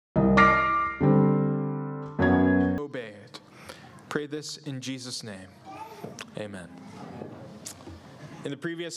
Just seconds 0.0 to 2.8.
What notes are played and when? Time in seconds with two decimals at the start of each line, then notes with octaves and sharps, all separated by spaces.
0.16 C2 D#5
0.37 D6 F6 A#6 C7
1.01 D3 G3 C4
2.19 F#2 F#3 B3 G#6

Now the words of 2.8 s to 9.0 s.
obey it. Pray this in Jesus' name. Amen. In the previous